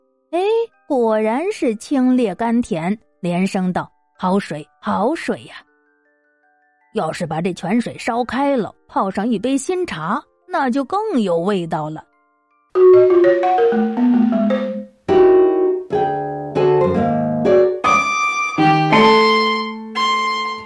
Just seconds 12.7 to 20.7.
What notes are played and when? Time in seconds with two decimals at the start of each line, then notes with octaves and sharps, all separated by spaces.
12.75 F#4
12.93 D#5
13.10 F4
13.24 C#5
13.43 F#5
13.58 A#4
13.72 A3
13.97 B3
14.14 A3
14.32 G#3
14.50 C5
15.08 D#4 E4 F#4 G4 A#4 C#5
15.90 D2 G#4 G5
16.55 D3 F#4 G#4 A4 C5 G#5
16.81 F#2 C5
16.94 D#2 G#2 A#3
17.45 F#4 G#4 A#4 C#5 D5
17.84 D6 D#6
18.58 D#3 G4
18.92 A3 A5 C6 C#7
19.95 C6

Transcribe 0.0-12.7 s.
哎，果然是清冽甘甜，连声道：“好水，好水呀！要是把这泉水烧开了，泡上一杯新茶，那就更有味道了。”